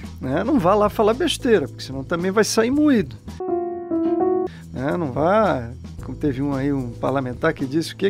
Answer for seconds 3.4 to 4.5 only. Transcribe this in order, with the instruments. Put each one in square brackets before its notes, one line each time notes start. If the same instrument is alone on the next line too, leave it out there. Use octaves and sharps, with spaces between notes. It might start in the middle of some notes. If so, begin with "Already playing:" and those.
Already playing: [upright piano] F#4
F4
E4
F4
F#4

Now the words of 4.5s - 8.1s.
Né? Não vá como teve um aí, um parlamentar que disse o quê?